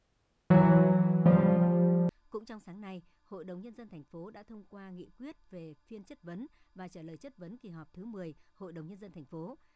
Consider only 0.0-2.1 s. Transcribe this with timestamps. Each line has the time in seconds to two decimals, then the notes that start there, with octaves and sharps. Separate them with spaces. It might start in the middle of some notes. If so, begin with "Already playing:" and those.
0.50 E3 F#3
1.26 F3 G3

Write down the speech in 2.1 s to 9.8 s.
Cũng trong sáng nay, Hội đồng Nhân dân thành phố đã thông qua nghị quyết về phiên chất vấn và trả lời chất vấn kỳ họp thứ 10 Hội đồng Nhân dân thành phố